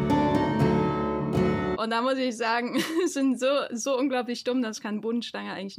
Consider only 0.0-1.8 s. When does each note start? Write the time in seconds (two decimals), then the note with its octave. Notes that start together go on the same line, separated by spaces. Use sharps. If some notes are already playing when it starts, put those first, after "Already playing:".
Already playing: D2 D3 F#3
0.10 D4
0.35 D#4
0.59 D2 D3 F#3
1.33 D2 D3 F#3